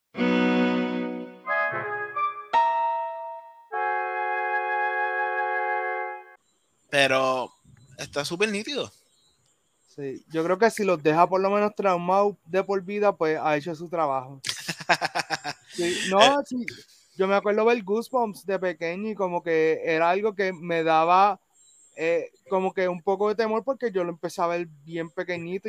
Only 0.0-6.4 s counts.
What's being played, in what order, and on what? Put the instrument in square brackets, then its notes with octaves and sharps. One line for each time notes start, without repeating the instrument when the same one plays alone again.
[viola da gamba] F#3 B3 D#4
[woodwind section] D5 E5 F#5 G#5 C6 D#6
F2 A#2 C#3 G#3 A3
G#4
D6
[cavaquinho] E5 A#5
[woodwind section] F#4 A4 C5 G#5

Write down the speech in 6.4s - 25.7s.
pero está súper nítido. Sí, yo creo que si los deja por lo menos traumados de por vida, pues ha hecho su trabajo. no, eh. sí, yo me acuerdo ver Goosebumps de pequeño y como que era algo que me daba eh, como que un poco de temor porque yo lo empecé a ver bien pequeñito